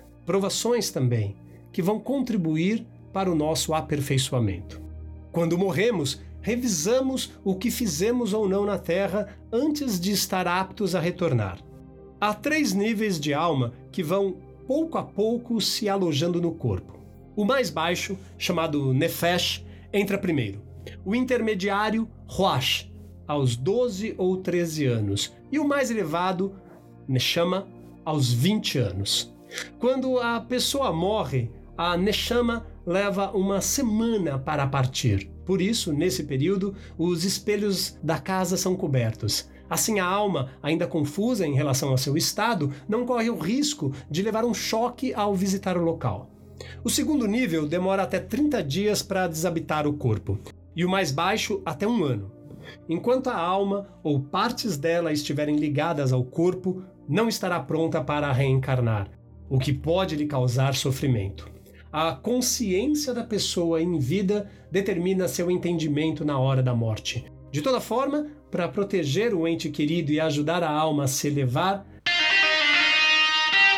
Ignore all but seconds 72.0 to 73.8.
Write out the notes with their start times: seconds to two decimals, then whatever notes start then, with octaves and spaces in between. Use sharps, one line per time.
72.07 F4
72.20 D#4
72.31 G4
72.43 D#4
72.61 D4
72.74 F4
72.81 D#4
73.53 G4